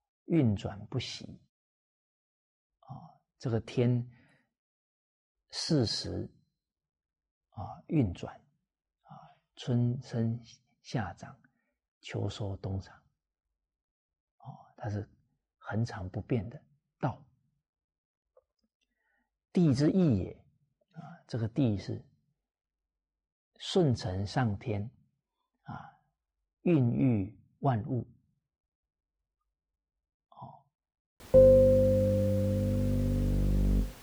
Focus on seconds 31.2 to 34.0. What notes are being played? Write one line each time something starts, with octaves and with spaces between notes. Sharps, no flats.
G1 C5